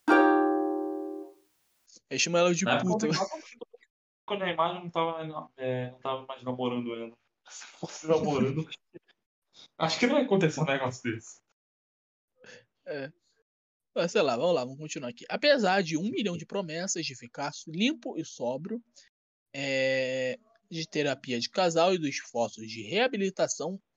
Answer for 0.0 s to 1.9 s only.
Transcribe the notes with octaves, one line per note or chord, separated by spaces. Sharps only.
D#4 F4 G4 C#5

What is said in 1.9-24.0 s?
é, chama ela de Na época, puta. o não- Quando a Neymar não tava, não, é, não tava mais namorando ela. Se fosse namorando, acho que não ia acontecer um negócio desse. Ah, Sei lá, vamos lá, vamos continuar aqui. Apesar de um milhão de promessas de ficar limpo e sóbrio, é, de terapia de casal e dos esforços de reabilitação,